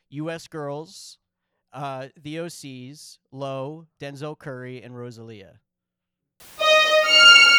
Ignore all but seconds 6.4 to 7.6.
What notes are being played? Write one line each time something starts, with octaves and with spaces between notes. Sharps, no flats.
D#5
F6 C#7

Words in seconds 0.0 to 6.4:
U.S. Girls, uh, the OCs, Low, Denzel Curry, and Rosalia.